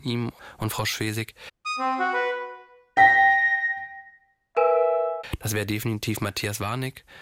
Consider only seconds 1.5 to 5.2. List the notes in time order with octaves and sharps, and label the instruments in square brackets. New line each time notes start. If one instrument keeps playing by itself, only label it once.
[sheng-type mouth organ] D#6
C4
F#4
B4
[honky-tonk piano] G5 B6 [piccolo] A#6
[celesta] A#4 B4 G#5 [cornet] E5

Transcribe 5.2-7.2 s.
Das wäre definitiv Matthias Warnig.